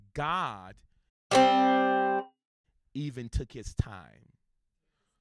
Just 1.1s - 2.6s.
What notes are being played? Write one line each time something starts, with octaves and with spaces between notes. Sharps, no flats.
G3 B3 C4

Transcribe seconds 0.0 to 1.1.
God